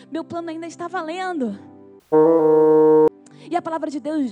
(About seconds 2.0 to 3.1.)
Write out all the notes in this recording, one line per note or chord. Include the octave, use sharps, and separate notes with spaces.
D#3
E3
D#3